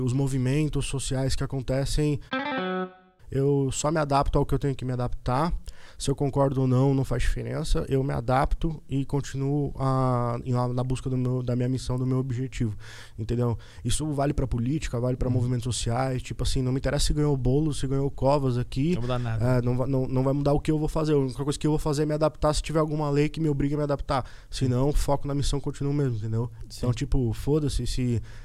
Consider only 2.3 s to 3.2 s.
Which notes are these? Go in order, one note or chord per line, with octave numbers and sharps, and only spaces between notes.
C4
C#4
D4
C4
F#3